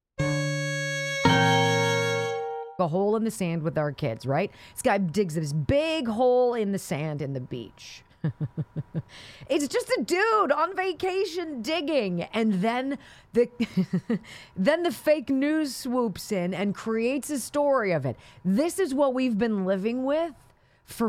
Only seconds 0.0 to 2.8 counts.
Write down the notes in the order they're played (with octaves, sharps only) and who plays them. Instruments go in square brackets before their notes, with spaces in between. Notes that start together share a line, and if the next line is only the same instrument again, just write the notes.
[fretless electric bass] D3 [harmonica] C#5
[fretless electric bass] A#2 E3 C4 [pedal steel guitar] A#4 G5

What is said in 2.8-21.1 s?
a hole in the sand with our kids, right? This guy digs this big hole in the sand in the beach. it's just a dude on vacation digging and then the then the fake news swoops in and creates a story of it. This is what we've been living with for